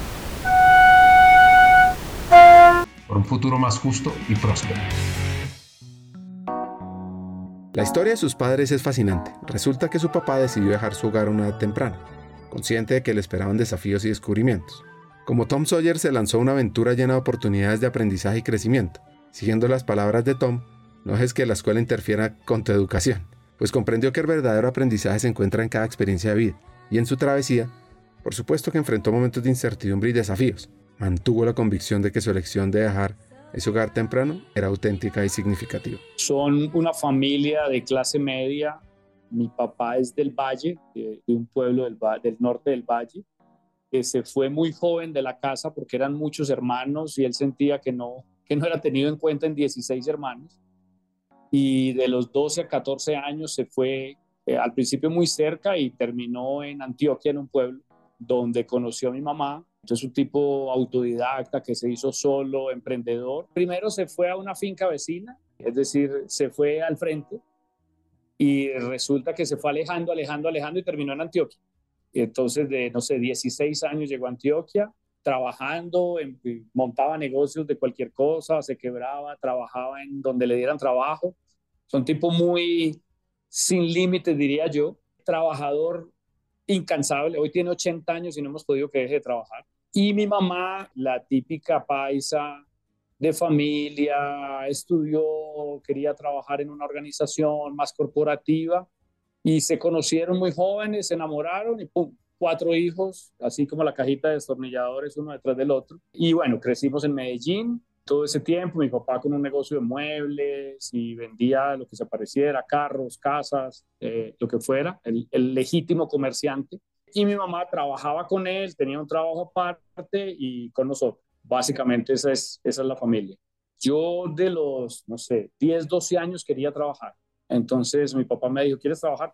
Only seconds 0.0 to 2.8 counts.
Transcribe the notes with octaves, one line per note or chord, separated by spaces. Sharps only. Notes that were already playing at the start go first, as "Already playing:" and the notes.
F#5
F4 F5